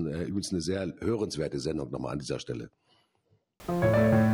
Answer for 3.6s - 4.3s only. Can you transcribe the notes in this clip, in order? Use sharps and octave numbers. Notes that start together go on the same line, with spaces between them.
F3
A2 C#5
A3 D5
C#5
A2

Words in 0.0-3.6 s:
eine, übrigens eine sehr hörenswerte Sendung nochmal an dieser Stelle.